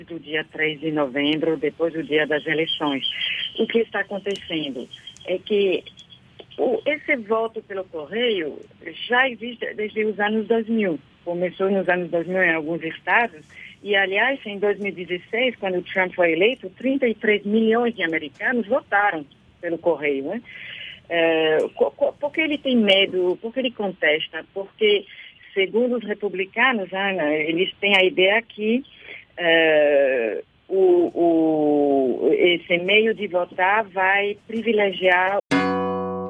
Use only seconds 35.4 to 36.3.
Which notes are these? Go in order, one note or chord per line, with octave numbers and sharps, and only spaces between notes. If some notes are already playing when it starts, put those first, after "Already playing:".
F#2 B4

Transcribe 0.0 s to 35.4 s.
do dia 3 de novembro, depois do dia das eleições. O que está acontecendo é que o, esse voto pelo correio já existe desde os anos 2000. Começou nos anos 2000 em alguns estados e, aliás, em 2016, quando o Trump foi eleito, 33 milhões de americanos votaram pelo correio. Né? É, porque ele tem medo, porque ele contesta, porque segundo os republicanos, Ana, eles têm a ideia que uh, o, o, esse meio de votar vai privilegiar